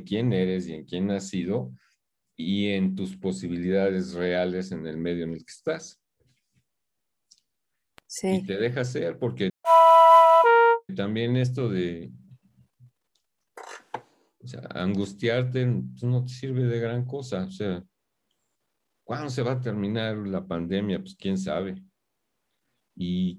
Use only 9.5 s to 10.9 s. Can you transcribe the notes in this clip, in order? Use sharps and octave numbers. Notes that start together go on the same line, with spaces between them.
E5 B5
A#4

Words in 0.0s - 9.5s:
quién eres y en quién has sido y en tus posibilidades reales en el medio en el que estás. Sí. Y te deja ser, porque